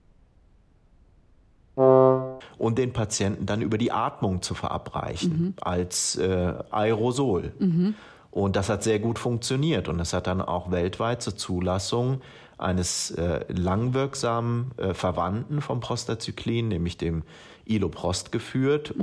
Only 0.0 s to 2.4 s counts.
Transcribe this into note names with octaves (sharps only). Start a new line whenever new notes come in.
C3